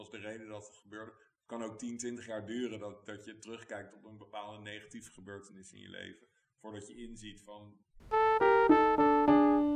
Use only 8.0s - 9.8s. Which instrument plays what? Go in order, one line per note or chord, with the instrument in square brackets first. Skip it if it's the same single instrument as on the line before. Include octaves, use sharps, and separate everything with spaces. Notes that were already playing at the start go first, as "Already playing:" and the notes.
[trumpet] A4
[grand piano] G4 [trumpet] A#4
[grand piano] D#4 [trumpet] A4
[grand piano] D4 [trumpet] A4
[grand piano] D4 [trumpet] G#4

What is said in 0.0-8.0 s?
was de reden dat het gebeurde. Het kan ook 10, 20 jaar duren dat, dat je terugkijkt op een bepaalde negatieve gebeurtenis in je leven. Voordat je inziet van,